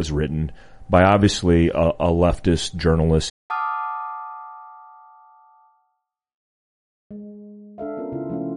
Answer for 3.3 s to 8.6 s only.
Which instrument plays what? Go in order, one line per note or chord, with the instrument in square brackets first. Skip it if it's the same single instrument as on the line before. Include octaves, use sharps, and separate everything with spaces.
[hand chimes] F#5 A5 D6 D#6 F6
[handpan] G#3
D4 A4 E5 F5
B3 C#4 F4 A#4
C#3 E4 F4
F3 A3 C#4 F4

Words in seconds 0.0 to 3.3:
was written by obviously a, a leftist journalist